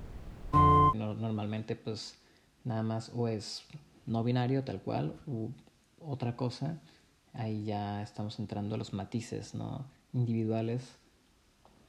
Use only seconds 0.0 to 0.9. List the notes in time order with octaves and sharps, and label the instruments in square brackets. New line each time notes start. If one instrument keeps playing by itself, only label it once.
[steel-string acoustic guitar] F2 D3 [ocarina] C6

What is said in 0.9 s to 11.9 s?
No, normalmente pues nada más o es no binario tal cual u otra cosa, ahí ya estamos entrando a los matices, ¿no? individuales.